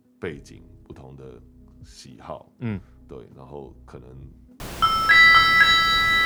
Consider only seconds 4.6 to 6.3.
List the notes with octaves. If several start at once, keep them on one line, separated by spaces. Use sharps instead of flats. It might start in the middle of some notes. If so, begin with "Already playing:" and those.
E6
G#6 B6
E6
G#6 B6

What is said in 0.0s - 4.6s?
背景、不同的喜好，嗯，对，然后可能